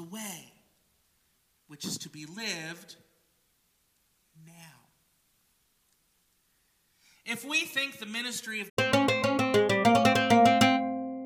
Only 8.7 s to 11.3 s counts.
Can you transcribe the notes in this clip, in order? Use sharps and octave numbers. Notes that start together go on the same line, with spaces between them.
C4
C#4
C4
C#4
C4
G#3
G3
A#3
C#4
C4
C4
A#3
C4
C4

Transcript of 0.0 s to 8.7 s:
way, which is to be lived now. If we think the ministry of